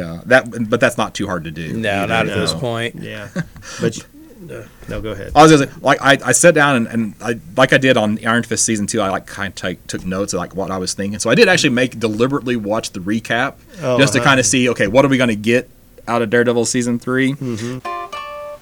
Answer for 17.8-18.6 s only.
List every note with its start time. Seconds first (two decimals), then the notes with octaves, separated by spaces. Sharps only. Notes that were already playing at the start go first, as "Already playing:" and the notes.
17.85 F4 G4 D5 C6
18.12 D5 A5 C#6